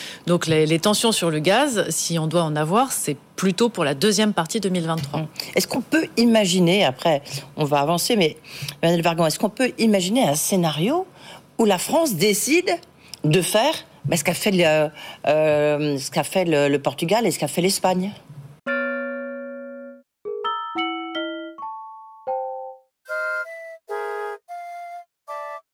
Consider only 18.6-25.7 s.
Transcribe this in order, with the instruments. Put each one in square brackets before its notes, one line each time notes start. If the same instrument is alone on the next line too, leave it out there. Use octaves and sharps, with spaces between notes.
[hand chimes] B3 C#5 F6 A6 D7
[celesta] G#4 A#4
A#5 D#6 E6 A6 G7
E4 F#5 E6 C#7 F#7
E4 D#5 F6 B6 G7
A5 C#6
C5 G5 A5
[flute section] C5 D#5 F6 G6
E5
G#4 A#4 C5 E5
F5
D5 E5 A5 D6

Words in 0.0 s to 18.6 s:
Donc les, tensions sur le gaz, si on doit en avoir, c'est plutôt pour la deuxième partie 2023. Hum. Est-ce qu'on peut imaginer, après, on va avancer, mais Emmanuel Vargon, est-ce qu'on peut imaginer un scénario où la France décide de faire ce qu'a fait, le, euh, ce qu'a fait le Portugal et ce qu'a fait l'Espagne